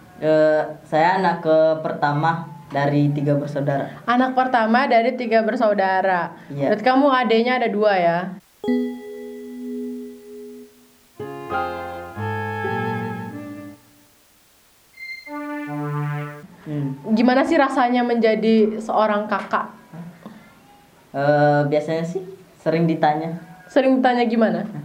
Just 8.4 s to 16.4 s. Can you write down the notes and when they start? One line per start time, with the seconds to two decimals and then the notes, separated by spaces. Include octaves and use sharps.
8.64 B3 G#4
11.19 C#3 F4 G#4
11.50 F2 G#4 C5 G5 D#6 F6
12.16 G#2 A4 G#5
12.64 A#2 F#3 G4
13.31 D4
14.93 C7
15.26 D4
15.66 D3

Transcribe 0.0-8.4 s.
Eh, saya anak ke pertama dari tiga bersaudara. Anak pertama dari tiga bersaudara. Iya. Berarti kamu adiknya ada dua ya?